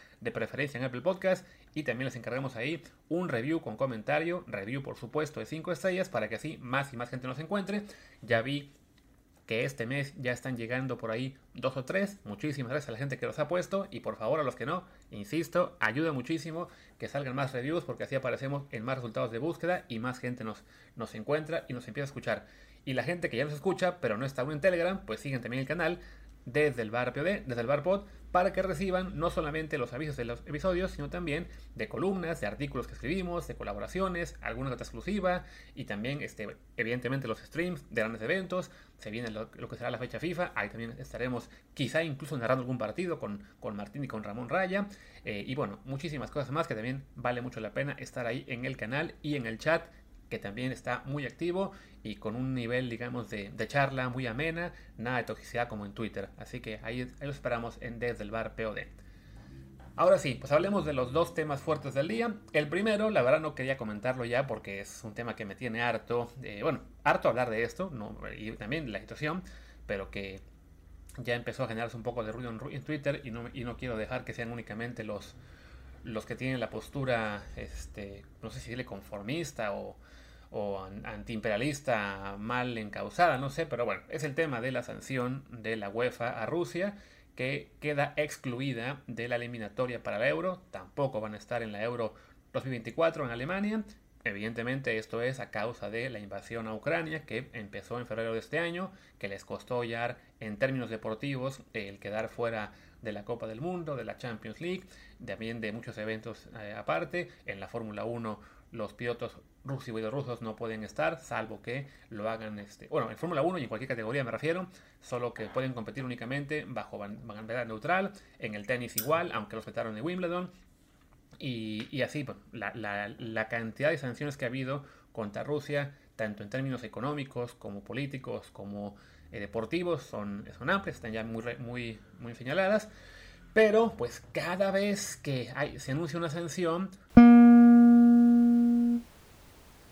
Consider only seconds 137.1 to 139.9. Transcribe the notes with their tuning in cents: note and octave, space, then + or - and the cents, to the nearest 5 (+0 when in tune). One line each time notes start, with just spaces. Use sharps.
A#3 +35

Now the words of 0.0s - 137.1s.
de preferencia en Apple Podcasts. Y también les encargamos ahí un review con comentario, review por supuesto de 5 estrellas para que así más y más gente nos encuentre. Ya vi que este mes ya están llegando por ahí dos o tres. Muchísimas gracias a la gente que los ha puesto y por favor a los que no, insisto, ayuda muchísimo que salgan más reviews porque así aparecemos en más resultados de búsqueda y más gente nos, nos encuentra y nos empieza a escuchar. Y la gente que ya nos escucha pero no está aún en Telegram, pues siguen también el canal desde el bar POD, desde el bar pod, para que reciban no solamente los avisos de los episodios, sino también de columnas, de artículos que escribimos, de colaboraciones, alguna nota exclusiva y también, este, evidentemente, los streams de grandes eventos. Se viene lo, que será la fecha FIFA, ahí también estaremos quizá incluso narrando algún partido con, con Martín y con Ramón Raya. Eh, y bueno, muchísimas cosas más que también vale mucho la pena estar ahí en el canal y en el chat que también está muy activo y con un nivel, digamos, de, charla muy amena, nada de toxicidad como en Twitter. Así que ahí, lo esperamos en Desde el Bar POD. Ahora sí, pues hablemos de los dos temas fuertes del día. El primero, la verdad no quería comentarlo ya porque es un tema que me tiene harto, bueno, harto hablar de esto, y también la situación, pero que ya empezó a generarse un poco de ruido en, Twitter y no, y no quiero dejar que sean únicamente los, los que tienen la postura, este, no sé si decirle conformista o, o antiimperialista mal encausada, no sé, pero bueno, es el tema de la sanción de la UEFA a Rusia que queda excluida de la eliminatoria para el euro, tampoco van a estar en la euro 2024 en Alemania, Evidentemente esto es a causa de la invasión a Ucrania que empezó en febrero de este año, que les costó ya en términos deportivos el quedar fuera de la Copa del Mundo, de la Champions League, también de muchos eventos eh, aparte. En la Fórmula 1 los pilotos rusos y bielorrusos no pueden estar, salvo que lo hagan, este, bueno, en Fórmula 1 y en cualquier categoría me refiero, solo que pueden competir únicamente bajo bandera neutral, en el tenis igual, aunque los vetaron en Wimbledon, y, así, pues, la, cantidad de sanciones que ha habido contra Rusia, tanto en términos económicos como políticos, como eh, deportivos, son, son amplias, están ya muy, muy, muy señaladas. Pero, pues cada vez que se anuncia una sanción,